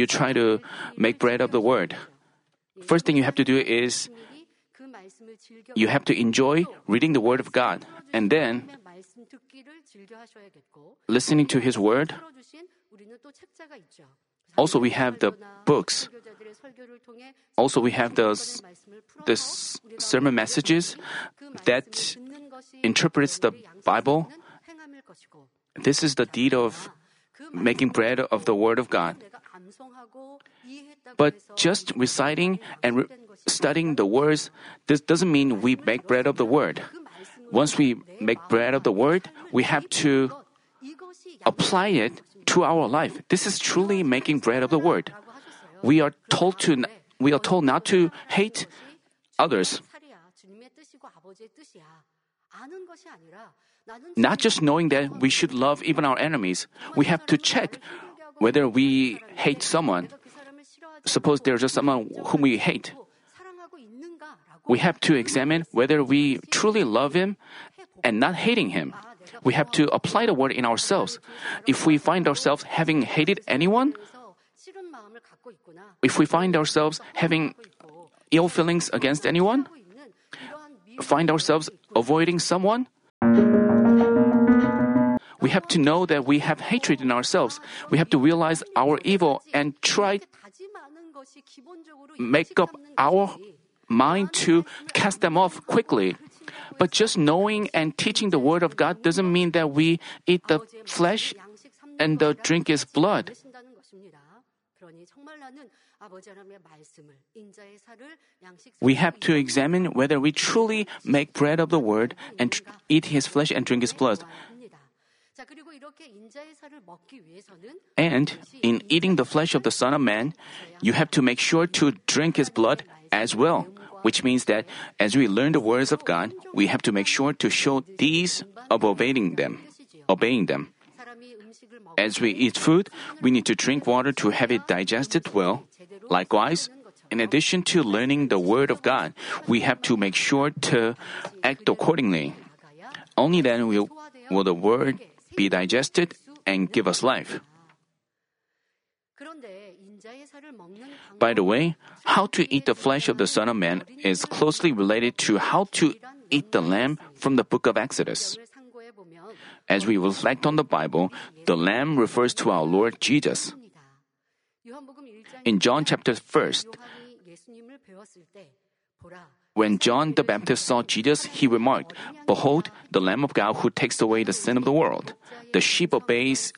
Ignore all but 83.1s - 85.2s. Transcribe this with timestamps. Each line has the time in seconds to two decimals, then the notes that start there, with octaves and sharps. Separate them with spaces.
83.22 A#2
83.37 G#3
83.53 G#3
83.69 A#2
83.85 A#3
84.01 A#3
84.16 B2
84.32 A#3
84.47 B3
84.64 B2
84.79 B2
84.95 B2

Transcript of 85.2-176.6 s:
we have to know that we have hatred in ourselves. We have to realize our evil and try make up our mind to cast them off quickly. But just knowing and teaching the word of God doesn't mean that we eat the flesh and the drink his blood. We have to examine whether we truly make bread of the word and tr- eat his flesh and drink his blood. And in eating the flesh of the Son of Man, you have to make sure to drink his blood as well, which means that as we learn the words of God, we have to make sure to show these of obeying them, obeying them. As we eat food, we need to drink water to have it digested well. Likewise, in addition to learning the Word of God, we have to make sure to act accordingly. Only then will, will the Word be digested and give us life. By the way, how to eat the flesh of the Son of Man is closely related to how to eat the lamb from the book of Exodus. As we reflect on the Bible, the lamb refers to our Lord Jesus. In John chapter 1st, when John the Baptist saw Jesus, he remarked, Behold, the Lamb of God who takes away the sin of the world. The sheep obeys